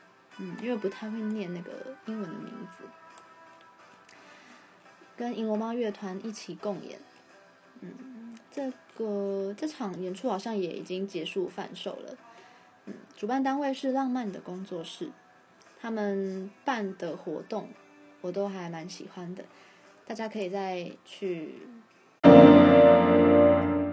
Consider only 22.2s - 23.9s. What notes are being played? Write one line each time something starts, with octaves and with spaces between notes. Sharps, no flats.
F#2 D3 F3 A#3 C4 D4